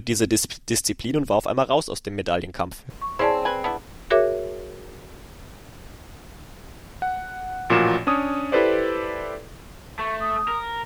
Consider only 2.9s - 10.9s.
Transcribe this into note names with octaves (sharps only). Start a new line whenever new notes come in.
C#6
C4 C#4 E4 G#4 D5 A5
B4 G#5
B3 D4 E4
F#4 G#4 A#4 C#5 E5 D6
F#5
A1 A#2 F3 A#3 F#4 E7
C#4 D4 C#5 D#6
E4 G4 A4 B4 C5 D5
A3 C#6
D#6
A#4